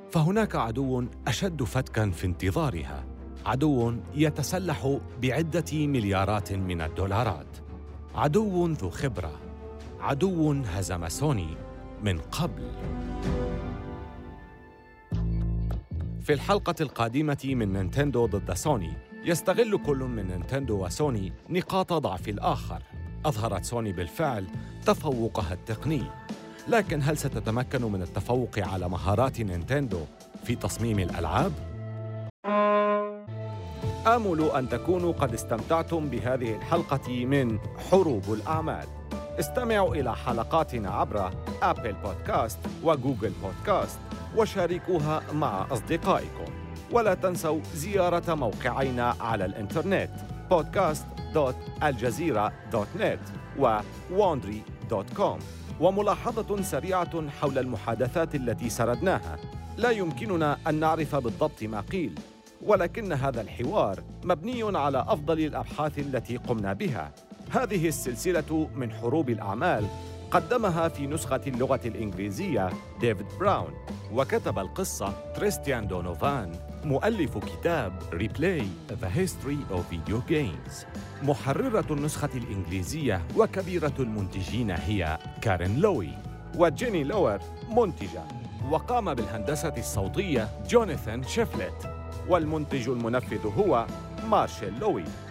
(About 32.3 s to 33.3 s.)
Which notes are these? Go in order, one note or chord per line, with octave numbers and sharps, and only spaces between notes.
G#3